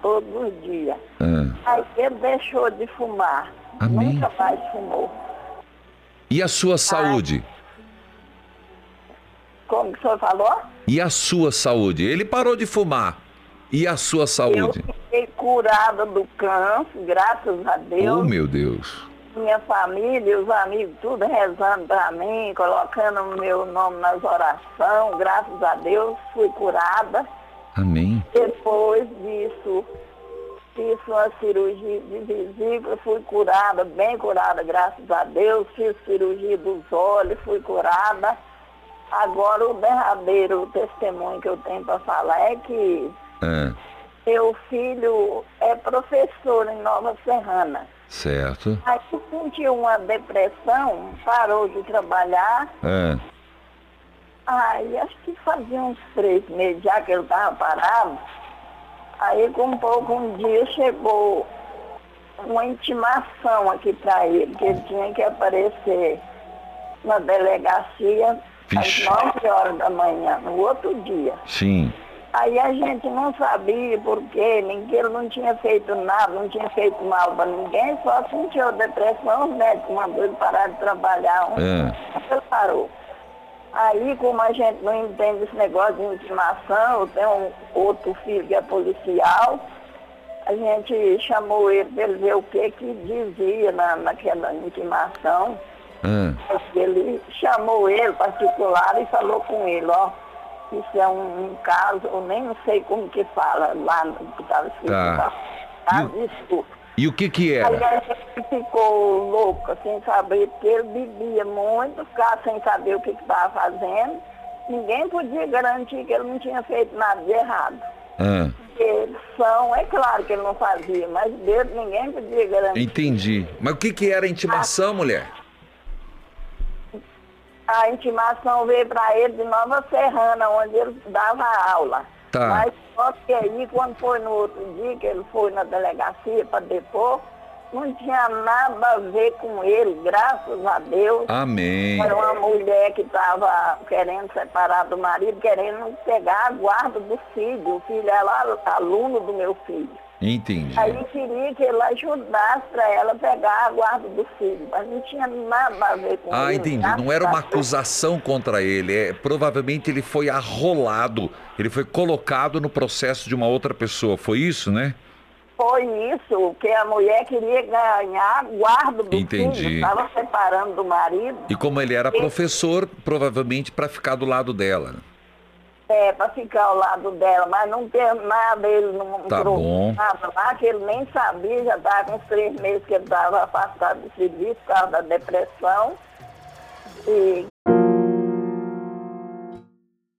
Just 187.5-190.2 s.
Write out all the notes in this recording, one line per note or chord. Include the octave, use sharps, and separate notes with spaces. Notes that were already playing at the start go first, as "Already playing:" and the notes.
F3 F#3 A#3 F4